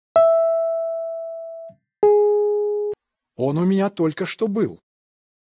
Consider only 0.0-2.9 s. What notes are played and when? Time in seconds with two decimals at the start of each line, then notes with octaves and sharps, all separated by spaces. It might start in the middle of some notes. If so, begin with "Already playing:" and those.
0.16 E5
2.03 G#4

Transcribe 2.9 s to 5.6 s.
Он у меня только что был.